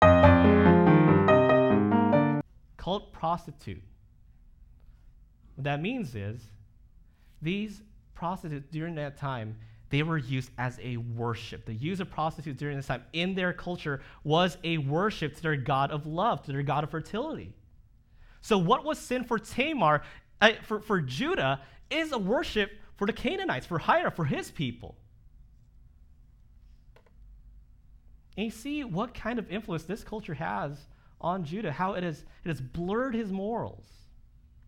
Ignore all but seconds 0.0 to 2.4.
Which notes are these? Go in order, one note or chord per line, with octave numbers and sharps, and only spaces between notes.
F2 D#5
F2 D5
G#3
F3
D#3
G2
C3 D#5
C3 D#5
G#2
A#3
D3 D5